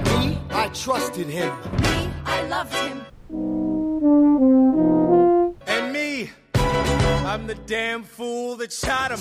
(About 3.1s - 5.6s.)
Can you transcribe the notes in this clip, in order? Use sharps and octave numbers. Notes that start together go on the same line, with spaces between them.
C3 G3 B3 D#4
D4
C4
C3 F3 B3 D#4
F4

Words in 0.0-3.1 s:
Me, I trusted him. Me, I loved him.